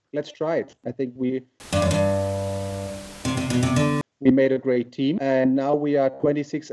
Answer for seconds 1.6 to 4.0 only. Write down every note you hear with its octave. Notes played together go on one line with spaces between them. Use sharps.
G2
F#2
G2
C3
C3
B2
C3
D3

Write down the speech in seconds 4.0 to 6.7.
we made a great team, and now we are 26